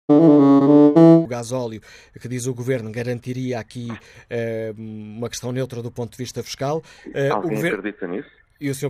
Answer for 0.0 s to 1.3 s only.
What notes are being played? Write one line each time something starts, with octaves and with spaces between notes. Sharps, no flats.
D3
E3
D3
C#3
C#3
D3
E3